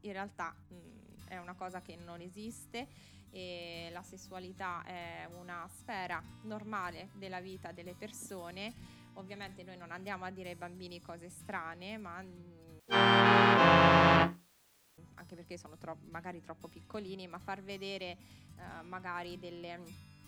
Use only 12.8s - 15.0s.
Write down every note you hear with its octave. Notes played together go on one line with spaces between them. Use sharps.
A#2 G3 G5
G#4
F2 C#3 E3 C5